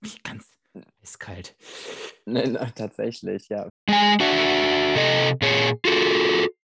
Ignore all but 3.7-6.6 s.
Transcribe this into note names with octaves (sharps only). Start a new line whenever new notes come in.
G#3 G#5
D4 F#4 E5
C3 A4 D#5
A#2 G#4 C#5
F4 F#4 A4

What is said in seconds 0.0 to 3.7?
Ganz eiskalt. Nein, nein, tatsächlich, ja.